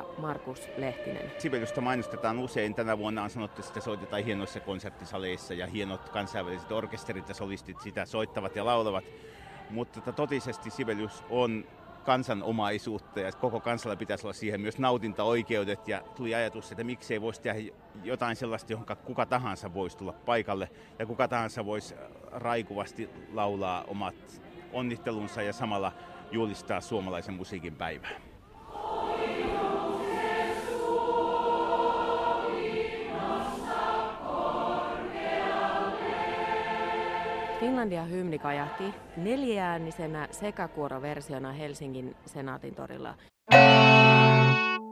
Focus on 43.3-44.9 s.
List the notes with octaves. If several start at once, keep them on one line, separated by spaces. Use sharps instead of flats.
C3 A3 F#4 C#5 F5 F#5